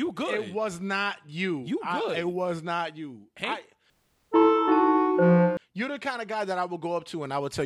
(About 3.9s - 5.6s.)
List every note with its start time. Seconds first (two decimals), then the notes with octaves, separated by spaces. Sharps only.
4.34 E4 A4 C6
4.68 D#4 F#4 A5
5.18 F3 C5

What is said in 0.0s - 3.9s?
You good? it was not you. You I- good. it was not you. Hank- I-